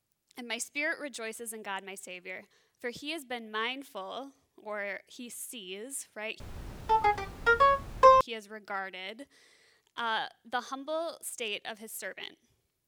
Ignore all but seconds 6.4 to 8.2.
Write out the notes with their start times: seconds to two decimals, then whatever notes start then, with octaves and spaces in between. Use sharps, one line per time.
6.89 A4
7.04 G#4
7.18 G4
7.46 A#4
7.60 C#5
8.03 C5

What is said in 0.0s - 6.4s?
and my spirit rejoices in God, my Savior, for He has been mindful, or He sees, right?